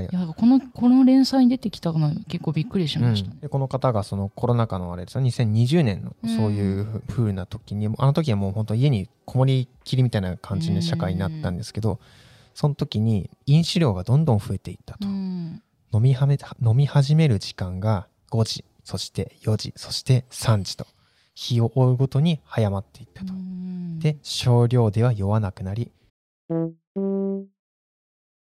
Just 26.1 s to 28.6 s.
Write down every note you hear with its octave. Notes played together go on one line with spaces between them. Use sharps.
E3
G3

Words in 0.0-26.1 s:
いや、この、この連載に出てきたの結構びっくりしましたねうん。でこの方がそのコロナ禍のあれですよ2020年のそういう風な時に、あの時はもう本当家にこもりきりみたいな感じの社会になったんですけど、その時に飲酒量がどんどん増えていったと。うん。飲みはめ、飲み始める時間が5時、そして4時、そして3時と、日を追うごとに早まっていったと。うん、で、少量では酔わなくなり、